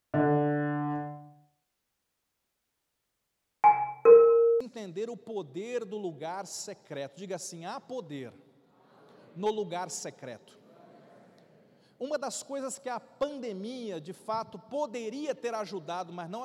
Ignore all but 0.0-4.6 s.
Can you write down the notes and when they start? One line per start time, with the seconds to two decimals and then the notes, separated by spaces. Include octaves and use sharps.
0.14 D3
3.64 G#5
4.05 A#4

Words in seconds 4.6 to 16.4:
entender o poder do lugar secreto. Diga assim: há poder no lugar secreto. Uma das coisas que a pandemia, de fato, poderia ter ajudado, mas não